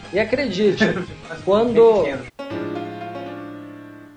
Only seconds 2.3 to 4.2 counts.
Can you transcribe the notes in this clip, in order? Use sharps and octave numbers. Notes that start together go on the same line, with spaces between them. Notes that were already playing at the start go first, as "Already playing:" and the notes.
C#4
A2 F3 G#3 D4
F4
F4
C#4
D4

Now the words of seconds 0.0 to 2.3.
e acredite, quando.